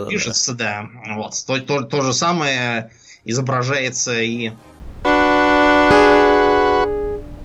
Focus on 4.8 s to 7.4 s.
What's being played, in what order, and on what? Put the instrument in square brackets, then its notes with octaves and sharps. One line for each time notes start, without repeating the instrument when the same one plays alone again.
[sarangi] D4 [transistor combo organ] F#4 B4
[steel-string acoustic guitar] G#4